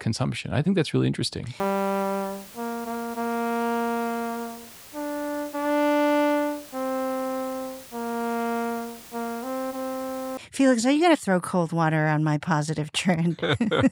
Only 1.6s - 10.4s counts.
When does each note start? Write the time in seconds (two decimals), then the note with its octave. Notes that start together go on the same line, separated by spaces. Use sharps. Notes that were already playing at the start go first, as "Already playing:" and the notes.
Already playing: G3
2.56 A#3
2.86 A#3
3.15 A#3
4.94 D4
5.55 D4
6.74 C4
7.94 A#3
9.13 A#3
9.43 C4
9.73 C4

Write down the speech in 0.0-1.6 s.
consumption. I think that's really interesting.